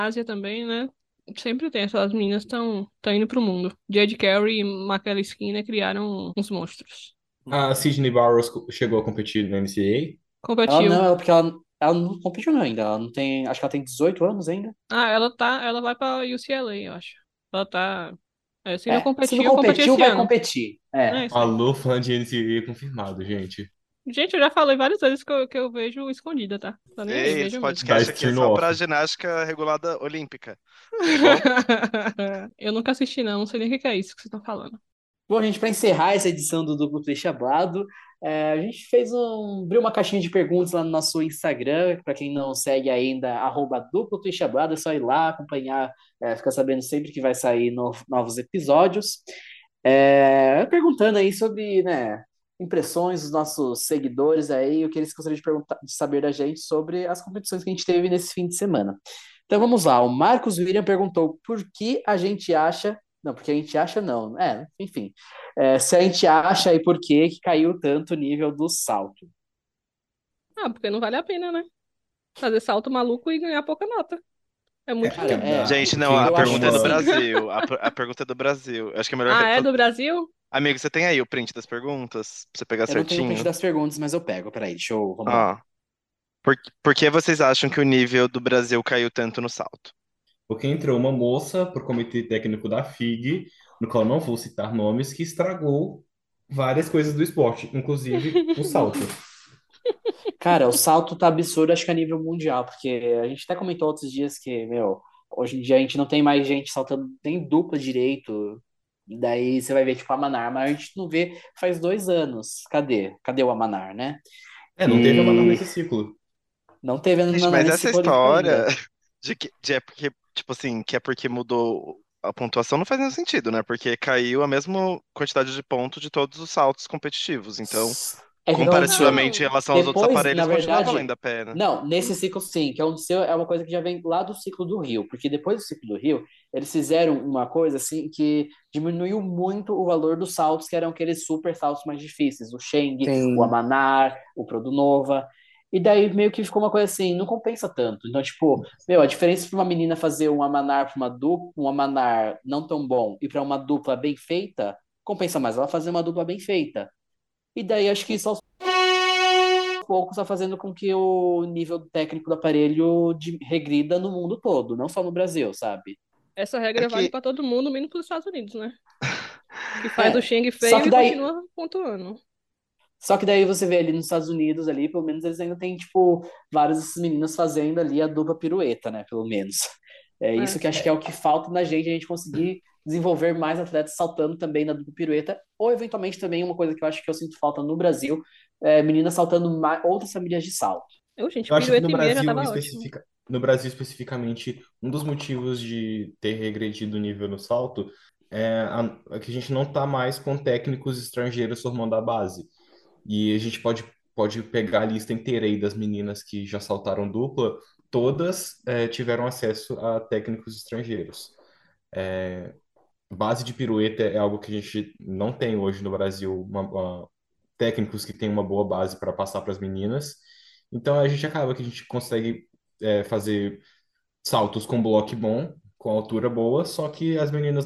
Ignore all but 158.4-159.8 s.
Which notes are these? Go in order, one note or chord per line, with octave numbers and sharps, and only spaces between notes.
F#4